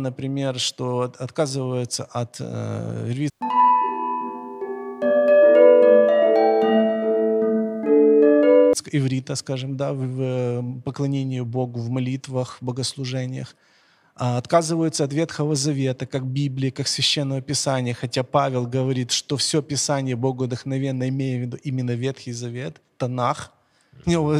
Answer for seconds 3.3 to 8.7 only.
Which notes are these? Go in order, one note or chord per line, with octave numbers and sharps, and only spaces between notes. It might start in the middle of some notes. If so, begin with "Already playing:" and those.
B3 A5
B5
A5
E4 G4
B3
G4
B3 D5
D5
E4 A4
B4
A3 D5
E5
E4 A4
G5
A3 E5
E4 A4
A3
D4 A4
D4 D5
B4